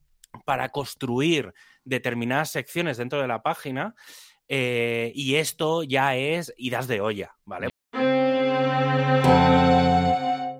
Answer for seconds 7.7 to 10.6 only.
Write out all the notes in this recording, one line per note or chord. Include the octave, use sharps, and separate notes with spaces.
C#3 C4
F2 F#5